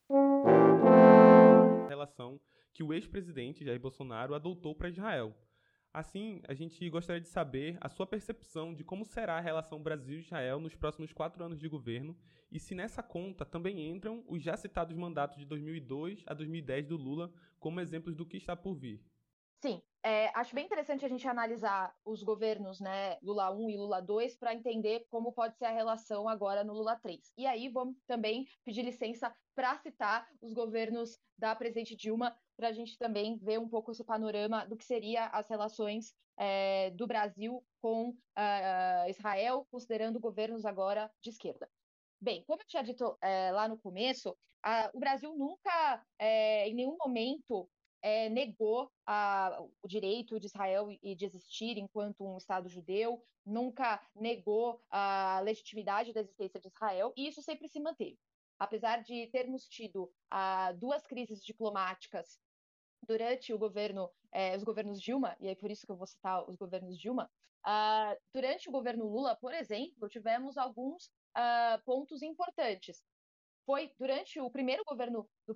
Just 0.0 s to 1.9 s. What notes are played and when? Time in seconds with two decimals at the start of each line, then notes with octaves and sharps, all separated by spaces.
0.11 C#4
0.44 A#2 E3 C#4 G4
0.81 F3 A3 B3 C4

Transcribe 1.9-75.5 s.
relação que o ex-presidente Jair Bolsonaro adotou para Israel. Assim, a gente gostaria de saber a sua percepção de como será a relação Brasil-Israel nos próximos quatro anos de governo e se nessa conta também entram os já citados mandatos de 2002 a 2010 do Lula como exemplos do que está por vir. Sim, é, acho bem interessante a gente analisar os governos, né, Lula 1 e Lula 2, para entender como pode ser a relação agora no Lula 3. E aí vamos também pedir licença para citar os governos da presidente Dilma, para a gente também ver um pouco esse panorama do que seria as relações é, do Brasil com uh, Israel, considerando governos agora de esquerda. Bem, como eu tinha dito é, lá no começo, a, o Brasil nunca, é, em nenhum momento, é, negou a, o direito de Israel e de existir enquanto um Estado judeu, nunca negou a legitimidade da existência de Israel, e isso sempre se manteve. Apesar de termos tido a, duas crises diplomáticas durante o governo, é, os governos Dilma, e é por isso que eu vou citar os governos Dilma, durante o governo Lula, por exemplo, tivemos alguns pontos importantes foi durante o primeiro governo do